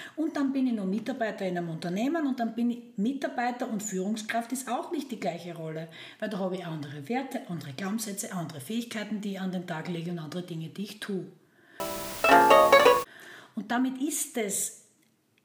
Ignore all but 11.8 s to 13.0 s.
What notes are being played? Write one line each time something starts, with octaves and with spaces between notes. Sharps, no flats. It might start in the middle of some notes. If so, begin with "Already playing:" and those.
Already playing: G3 E4
E5
C#3 F3 A#3
C#5 D#5
C#5
D5
B4 C#5